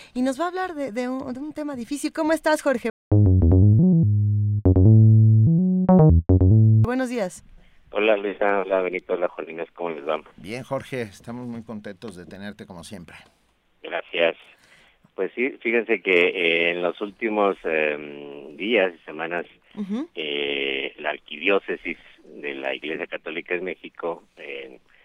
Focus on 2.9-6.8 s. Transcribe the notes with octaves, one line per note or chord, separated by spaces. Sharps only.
G#2
F#2
E2
F#2
G#2
A2
E3
F#3
E3
G#2
F#2
F#2
A2
E3
F#3
F#3
D#3
E2
F#2
F#2
A2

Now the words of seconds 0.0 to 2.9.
y nos va a hablar de, un, tema difícil. ¿Cómo estás, Jorge?